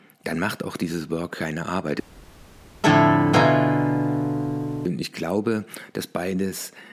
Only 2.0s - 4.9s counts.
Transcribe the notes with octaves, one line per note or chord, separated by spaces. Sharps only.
F2 A2 D3 E4 A4 E5
B2 D3 E4 F4 G#5 A#5